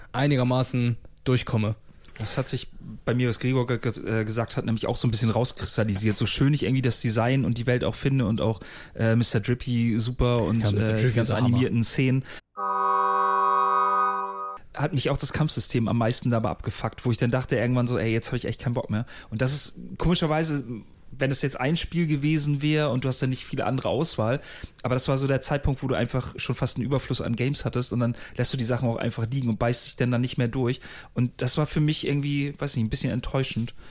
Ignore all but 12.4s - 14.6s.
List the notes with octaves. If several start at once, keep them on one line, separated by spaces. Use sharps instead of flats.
G3 B4 C#6 D#6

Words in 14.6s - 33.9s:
hat mich auch das Kampfsystem am meisten dabei abgefuckt, wo ich dann dachte irgendwann so, ey, jetzt habe ich echt keinen Bock mehr. Und das ist komischerweise wenn es jetzt ein Spiel gewesen wäre und du hast dann nicht viele andere Auswahl, aber das war so der Zeitpunkt, wo du einfach schon fast einen Überfluss an Games hattest und dann lässt du die Sachen auch einfach liegen und beißt dich dann dann nicht mehr durch. Und das war für mich irgendwie, weiß nicht, ein bisschen enttäuschend.